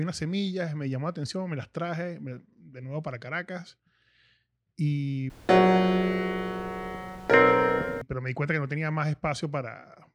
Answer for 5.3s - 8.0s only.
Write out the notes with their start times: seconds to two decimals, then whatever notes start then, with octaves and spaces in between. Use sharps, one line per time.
5.49 A#1 F#3
7.30 B1 C4 A#4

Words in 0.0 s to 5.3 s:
unas semillas, me llamó la atención, me las traje de nuevo para Caracas. Y,